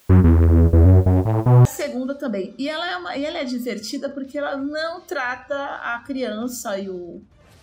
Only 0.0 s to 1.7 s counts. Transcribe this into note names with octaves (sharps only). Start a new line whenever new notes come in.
F#2
E2
E2
F#2
F#2
A2
B2